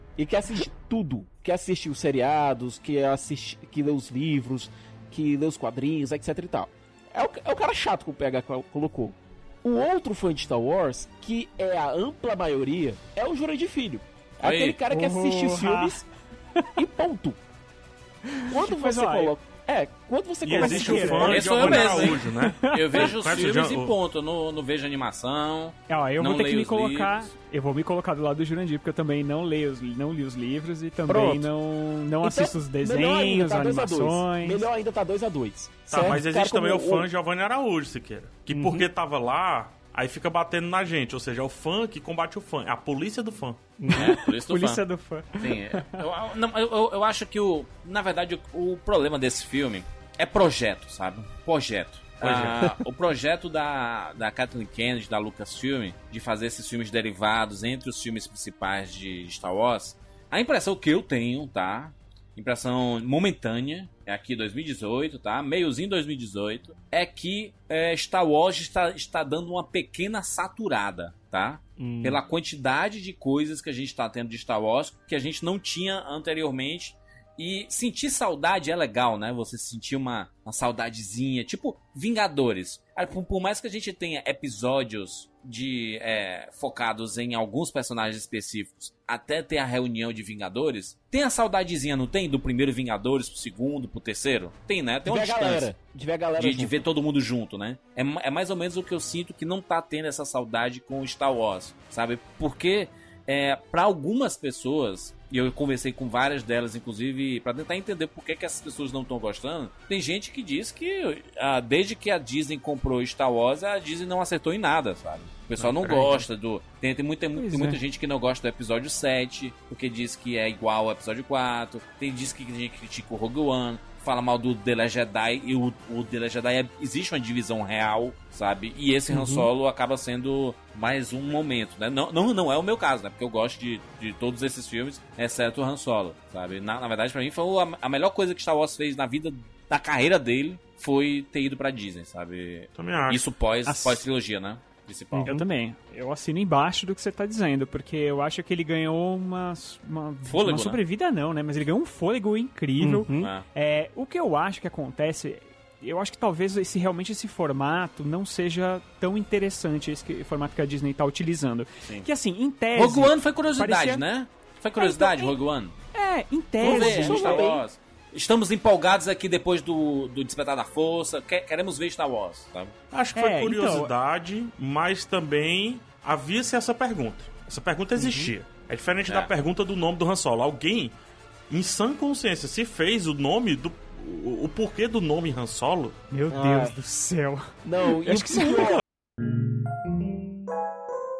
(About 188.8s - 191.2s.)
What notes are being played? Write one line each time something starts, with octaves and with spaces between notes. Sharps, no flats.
A#2 C#3 G#3
F5
D#2 F3
G3
B4 C#5 E5 G#5
B4 C5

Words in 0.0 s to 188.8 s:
E que assiste tudo. Que assiste os seriados, que assiste, que lê os livros, que lê os quadrinhos, etc e tal. É o, é o cara chato que o PH colo- colocou. O outro fã de Star Wars, que é a ampla maioria, é o Jurandir Filho. É aquele cara que assiste os filmes e ponto. Quando Mas, você coloca. É, quando você coloca. existe o fã de esse sou eu Giovanni mesmo? Araújo, né? Eu vejo os o filmes e ponto. Eu não, não vejo animação. Ó, eu Não vou ter que me colocar. livros. Eu vou me colocar do lado do Jurandir, porque eu também não leio, os- não li os livros e também Pronto. não, não Então, assisto os melhor ainda, desenhos, tá dois a dois. animações. Melhor ainda tá 2x2. Tá, mas existe também o fã Giovanni Araújo, Siqueira. Que Uhum. porque tava lá, aí fica batendo na gente. Ou seja, é o fã que combate o fã. É a polícia do fã. É, por isso do Polícia fã. do fã. Sim, é. eu, eu- não, eu, eu- eu acho que o. Na verdade, o, o problema desse filme é projeto, sabe? Projeto. Ah, o projeto da, da Kathleen Kennedy, da Lucasfilm, de fazer esses filmes derivados entre os filmes principais de Star Wars, a impressão que eu tenho, tá? Impressão momentânea, é aqui 2018, tá? Meiozinho 2018, é que é, Star Wars está, está dando uma pequena saturada, tá? Pela quantidade de coisas que a gente está tendo de Star Wars que a gente não tinha anteriormente. E sentir saudade é legal, né? Você sentir uma, uma saudadezinha, tipo Vingadores. Por, mais que a gente tenha episódios de é, focados em alguns personagens específicos, até ter a reunião de Vingadores, tem a saudadezinha, não tem? Do primeiro Vingadores pro segundo, pro terceiro? Tem, né? Tem De uma distância galera. De ver a galera. de, de ver todo mundo junto, né? É, é mais ou menos o que eu sinto que não tá tendo essa saudade com Star Wars, sabe? Porque é, para algumas pessoas, e eu conversei com várias delas, inclusive, pra tentar entender por que, que essas pessoas não estão gostando, tem gente que diz que ah, desde que a Disney comprou Star Wars, a Disney não acertou em nada, sabe? O pessoal não, gosta do. Tem, tem muita, tem Pois muita é. gente que não gosta do episódio 7, porque diz que é igual ao episódio 4. Tem diz que tem gente critica o Rogue One, fala mal do The Last Jedi, e o, o The Last Jedi é- existe uma divisão real, sabe? E esse Han Solo acaba sendo mais um momento, né? Não, não, não é o meu caso, né? Porque eu gosto de, de todos esses filmes, exceto o Han Solo, sabe? Na, na verdade, pra mim, foi a, a melhor coisa que Star Wars fez na vida, da carreira dele, foi ter ido pra Disney, sabe? Também acho. Isso pós, As- pós trilogia, né? Principal. Eu também. Eu assino embaixo do que você tá dizendo, porque eu acho que ele ganhou uma, uma, Fôlego, uma né? sobrevida, não, né? Mas ele ganhou um fôlego incrível. Ah. É, o que eu acho que acontece, eu acho que talvez esse realmente esse formato não seja tão interessante, esse que- formato que a Disney tá utilizando. Sim. Que assim, em tese. Rogue One foi curiosidade, parecia- né? Foi curiosidade, então, Rogue One. É, em Vamos tese. ver, Vamos Star ver. Wars. Estamos empolgados aqui depois do, do Despertar da Força. Que- queremos ver Star Wars, sabe? Acho que foi É, então- curiosidade, mas também havia-se essa pergunta. Essa pergunta existia. É diferente da É. pergunta do nome do Han Solo. Alguém, em sã consciência, se fez o nome do. O, o porquê do nome Han Solo? Meu Ah. Deus do céu. Não, e Acho o que pior,